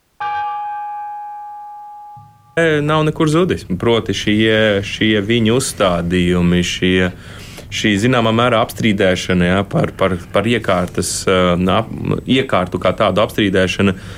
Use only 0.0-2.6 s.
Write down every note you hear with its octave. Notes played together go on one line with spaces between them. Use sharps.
G#5 D6 G6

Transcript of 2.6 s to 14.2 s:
nav nekur zudis. Proti, šie, šie viņa uzstādījumi, šie, šī zināmā mērā apstrīdēšana ja, par, par, par iekārtas, iekārtu kā tādu apstrīdēšana